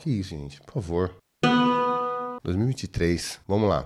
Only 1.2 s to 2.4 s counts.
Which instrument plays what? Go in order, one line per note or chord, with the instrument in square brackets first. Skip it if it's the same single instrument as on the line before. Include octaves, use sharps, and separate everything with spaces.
[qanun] B3